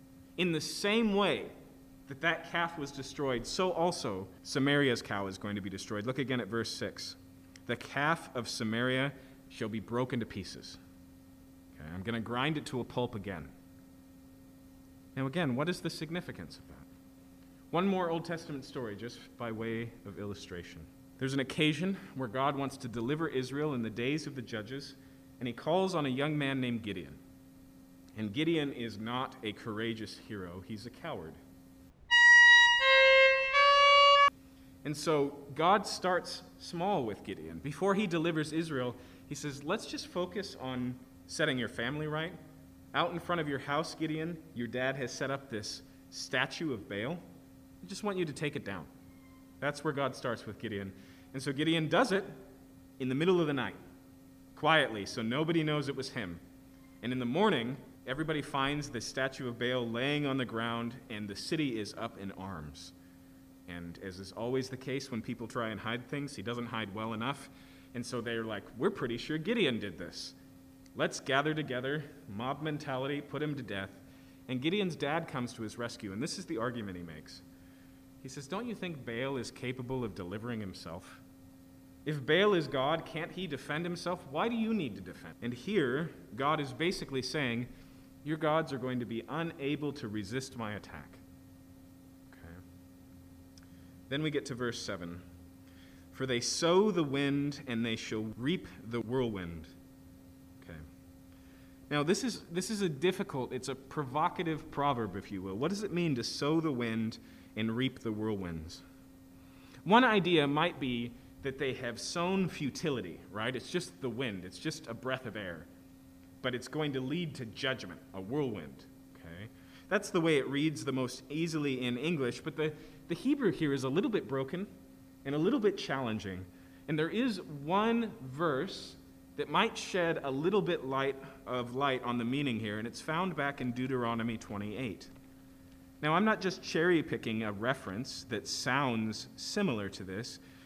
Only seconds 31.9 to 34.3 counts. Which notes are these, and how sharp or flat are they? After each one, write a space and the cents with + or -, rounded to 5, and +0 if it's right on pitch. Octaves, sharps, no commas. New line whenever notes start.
A#5 +45
C5 +30
C#5 +40